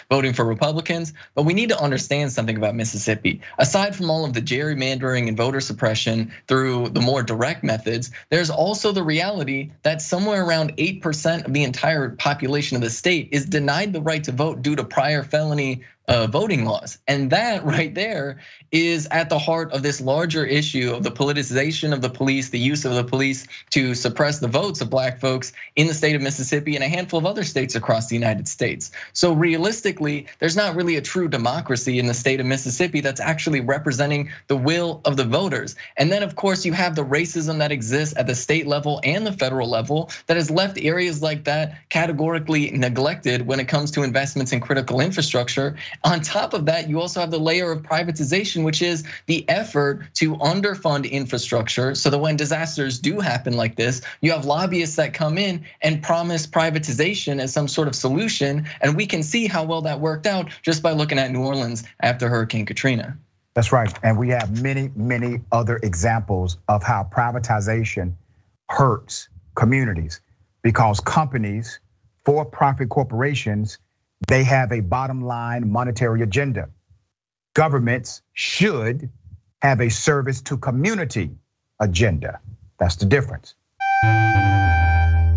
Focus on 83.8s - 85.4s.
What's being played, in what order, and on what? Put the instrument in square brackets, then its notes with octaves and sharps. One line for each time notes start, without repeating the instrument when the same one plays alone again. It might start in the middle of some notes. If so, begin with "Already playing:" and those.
Already playing: [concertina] G5
[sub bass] A2
G2
E2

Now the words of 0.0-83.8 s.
voting for Republicans. But we need to understand something about Mississippi. Aside from all of the gerrymandering and voter suppression through the more direct methods, there's also the reality that somewhere around 8% of the entire population of the state is denied the right to vote due to prior felony uh, Uh, voting laws. And that right there is at the heart of this larger issue of the politicization of the police, the use of the police to suppress the votes of black folks in the state of Mississippi and a handful of other states across the United States. So realistically, there's not really a true democracy in the state of Mississippi that's actually representing the will of the voters. And then of course you have the racism that exists at the state level and the federal level that has left areas like that categorically neglected when it comes to investments in critical infrastructure. On top of that, you also have the layer of privatization, which is the effort to underfund infrastructure so that when disasters do happen like this, you have lobbyists that come in and promise privatization as some sort of solution. And we can see how well that worked out just by looking at New Orleans after Hurricane Katrina. That's right. And we have many, many other examples of how privatization hurts communities because companies, for profit corporations, they have a bottom line monetary agenda. Governments should have a service to community agenda. That's the difference.